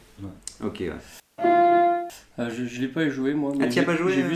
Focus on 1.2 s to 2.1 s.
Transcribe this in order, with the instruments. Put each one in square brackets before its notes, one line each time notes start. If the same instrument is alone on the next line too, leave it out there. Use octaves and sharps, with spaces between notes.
[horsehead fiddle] F4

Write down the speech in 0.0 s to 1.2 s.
quoi. Ok, ouais.